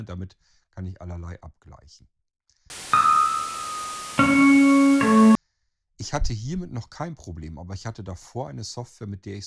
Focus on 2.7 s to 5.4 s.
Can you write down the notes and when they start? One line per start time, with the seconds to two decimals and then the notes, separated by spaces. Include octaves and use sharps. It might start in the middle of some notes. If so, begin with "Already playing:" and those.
2.93 D#6 E6
4.19 C#4 C#5
5.01 A3 C#5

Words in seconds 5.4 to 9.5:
Ich hatte hiermit noch kein Problem, aber ich hatte davor eine Software, mit der ich